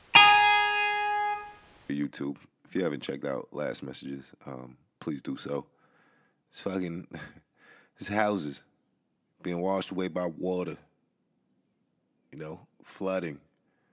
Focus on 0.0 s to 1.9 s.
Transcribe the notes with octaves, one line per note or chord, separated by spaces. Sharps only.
G#4 G#5 A#5